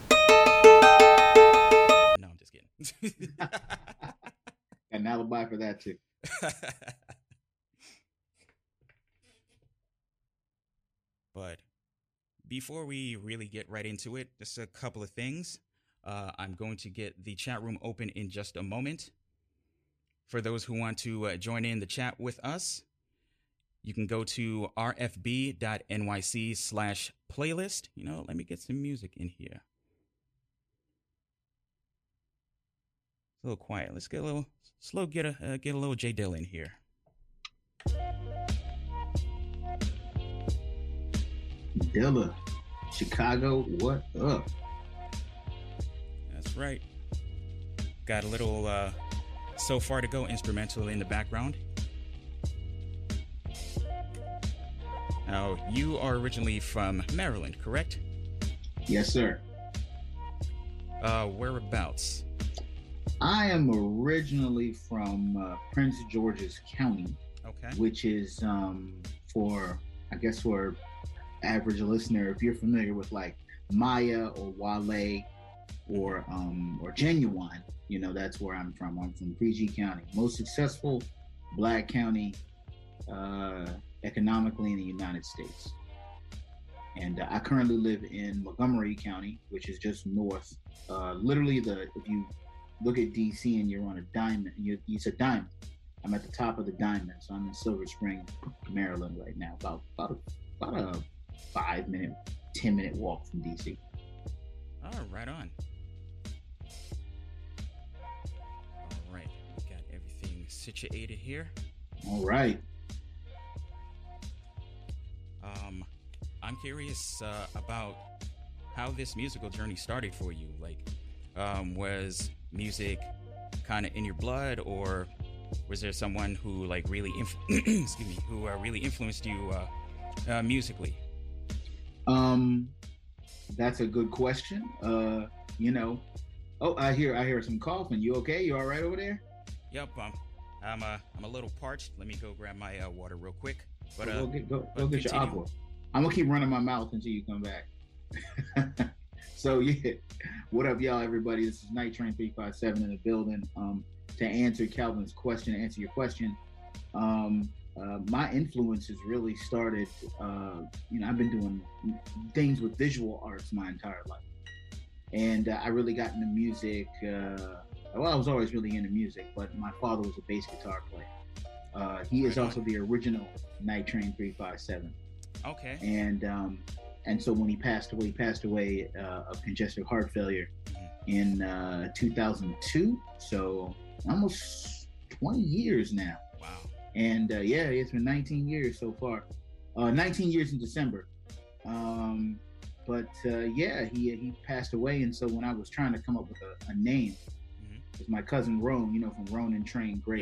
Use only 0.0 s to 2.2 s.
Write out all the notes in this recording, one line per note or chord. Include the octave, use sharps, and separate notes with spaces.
D#5
A4
D#5
A4
D#5 G5
A4
D#5
A4
D#5
A4
D#5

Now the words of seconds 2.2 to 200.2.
No, I'm just kidding. An alibi for that too. but before we really get right into it, just a couple of things. Uh, I'm going to get the chat room open in just a moment. For those who want to uh, join in the chat with us, you can go to rfb.nyc slash playlist. You know, let me get some music in here. It's a little quiet. Let's get a little slow. Get a uh, get a little J Dilla in here. Dilla, Chicago, what up? That's right. Got a little uh, so far to go instrumental in the background. Now, you are originally from Maryland, correct? Yes, sir. Uh, whereabouts? I am originally from uh, Prince George's County, Okay. which is um, for, I guess, for average listener, if you're familiar with like Mya or Wale, or um, or Ginuwine. You know, that's where I'm from. I'm from PG County, most successful black county uh, economically in the United States. And uh, I currently live in Montgomery County, which is just north. Uh, literally, the if you look at DC and you're on a diamond, you, it's a diamond. I'm at the top of the diamond, so I'm in Silver Spring, Maryland right now. About about a, about a five minute, ten minute walk from DC. Oh, right on. Right, we got everything situated here. All right. Um, I'm curious uh, about how this musical journey started for you. Like, um, was music kind of in your blood, or was there someone who like really, inf- excuse me, who uh, really influenced you uh, uh, musically? Um, that's a good question. Uh, you know, oh, I hear I hear some coughing. You okay? You all right over there? Yep. Um, I'm uh, I'm a little parched. Let me go grab my uh, water real quick. But uh, go get go, go get your aqua. I'm gonna keep running my mouth until you come back. so yeah, what up, y'all? Everybody, this is Night Train three five seven in the building. Um, to answer Calvin's question, answer your question, um, uh, my influence has really started. Uh, you know, I've been doing things with visual arts my entire life, and uh, I really got into music. Uh, well, I was always really into music, but my father was a bass guitar player. Uh, he is also the original Night Train 357. Okay. And um, and so when he passed away, he passed away uh, of congestive heart failure mm-hmm. in uh, 2002. So almost 20 years now. Wow. And uh, yeah, it's been 19 years so far. Uh, 19 years in December. Um, but uh, yeah, he he passed away, and so when I was trying to come up with a, a name, it's my cousin Roan, you know, from Ronan Train Grays.